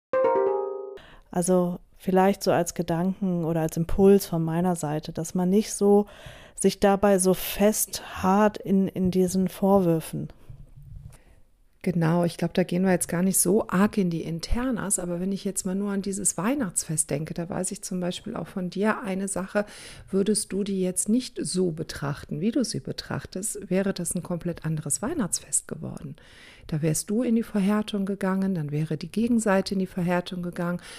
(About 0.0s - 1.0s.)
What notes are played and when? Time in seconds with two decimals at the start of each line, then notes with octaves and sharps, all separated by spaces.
0.13 C5
0.24 A#4
0.35 G4
0.46 G#4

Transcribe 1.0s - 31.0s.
Also vielleicht so als Gedanken oder als Impuls von meiner Seite, dass man nicht so sich dabei so fest hart in, in diesen Vorwürfen Genau, ich glaube, da gehen wir jetzt gar nicht so arg in die Internas, aber wenn ich jetzt mal nur an dieses Weihnachtsfest denke, da weiß ich zum Beispiel auch von dir eine Sache, würdest du die jetzt nicht so betrachten, wie du sie betrachtest, wäre das ein komplett anderes Weihnachtsfest geworden. Da wärst du in die Verhärtung gegangen, dann wäre die Gegenseite in die Verhärtung gegangen